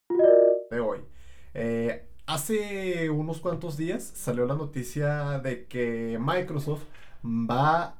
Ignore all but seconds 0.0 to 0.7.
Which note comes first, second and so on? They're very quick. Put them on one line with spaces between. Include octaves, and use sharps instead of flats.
F4 F#4 D#5 D5 A#4